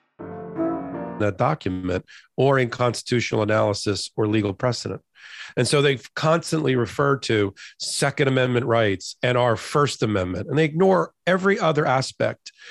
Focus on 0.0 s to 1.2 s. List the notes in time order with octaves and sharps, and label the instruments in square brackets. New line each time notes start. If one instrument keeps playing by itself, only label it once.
[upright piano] G1 G2 D3 F3 A3
[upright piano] F1 D#2 C#3 F#3 B3 [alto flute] E4
[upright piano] A#2 F3 A#3 D4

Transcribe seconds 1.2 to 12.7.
that document or in constitutional analysis or legal precedent. And so they constantly refer to Second Amendment rights and our First Amendment, and they ignore every other aspect